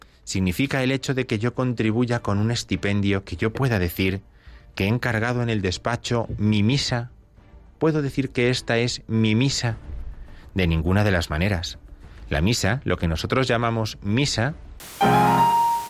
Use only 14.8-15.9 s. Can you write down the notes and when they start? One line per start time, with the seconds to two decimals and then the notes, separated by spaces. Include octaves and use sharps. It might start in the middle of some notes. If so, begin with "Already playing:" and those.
15.01 C2 C3 F3 G#3 G5
15.13 G#5
15.26 A#5
15.38 A#5
15.50 A#5